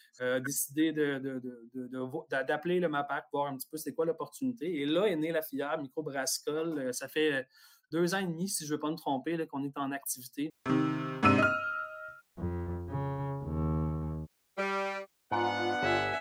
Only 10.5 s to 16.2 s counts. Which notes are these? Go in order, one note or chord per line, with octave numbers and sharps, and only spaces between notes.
C3 D#3
G#2 C3 D4 E6 D#7
D#5 F6
F2
C#3
D#2
G3
G#2 B3 D4 F4 F#5
G1 C#5 E5 G#5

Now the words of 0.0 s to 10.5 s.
a euh, décidé d'appeler le MAPAC, voir un petit peu c'est quoi l'opportunité. Et là est née la filière microbrassicole. Euh, ça fait deux ans et demi, si je ne veux pas me tromper, qu'on est en activité,